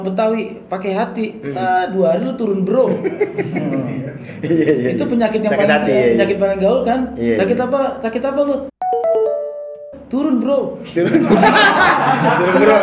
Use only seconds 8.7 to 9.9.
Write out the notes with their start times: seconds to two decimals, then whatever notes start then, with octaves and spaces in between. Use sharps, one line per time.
8.82 F#5
8.93 A#4
9.04 E5
9.15 A4
9.26 D5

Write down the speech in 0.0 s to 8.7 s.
Betawi pakai hati. Ah, dua hari lu turun bro. Hmm. Iya, iya, itu iya. penyakit yang Sakit paling hati, iya, iya. penyakit paling gaul kan. Iya, sakit iya. apa? Sakit apa lu?